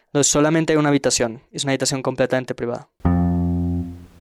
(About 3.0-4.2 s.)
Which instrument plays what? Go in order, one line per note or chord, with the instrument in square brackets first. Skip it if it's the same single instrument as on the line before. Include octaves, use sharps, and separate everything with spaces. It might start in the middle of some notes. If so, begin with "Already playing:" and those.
[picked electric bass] F2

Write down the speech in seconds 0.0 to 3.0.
Donde solamente hay una habitación. Es una habitación completamente privada.